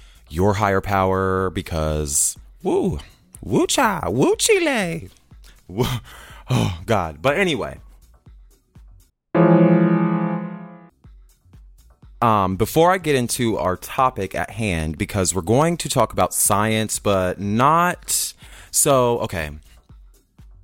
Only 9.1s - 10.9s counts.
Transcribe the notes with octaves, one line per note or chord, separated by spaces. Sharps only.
E3 F3 G#3 C#5